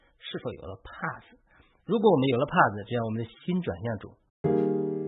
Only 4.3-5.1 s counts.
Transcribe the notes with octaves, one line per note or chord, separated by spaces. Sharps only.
D#3 G3 A#3 G#4